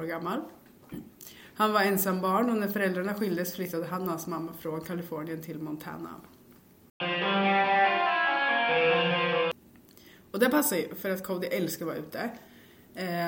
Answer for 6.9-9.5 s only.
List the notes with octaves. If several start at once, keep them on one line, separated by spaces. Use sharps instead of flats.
F3
G3
G3
G3
F4
E4
C#4
A#3
E3
F3
F3
E3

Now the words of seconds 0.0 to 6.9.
år gammal. Han var ensam barn och när föräldrarna skildes flyttade han och hans mamma från Kalifornien till Montana.